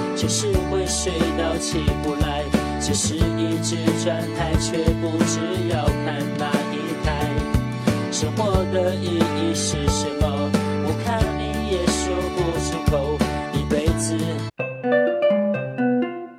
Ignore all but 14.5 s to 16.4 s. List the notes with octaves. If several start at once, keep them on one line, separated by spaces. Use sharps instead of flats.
C3 C5
B3
D5
F4
D5
G#3
C3 C5
B3
F4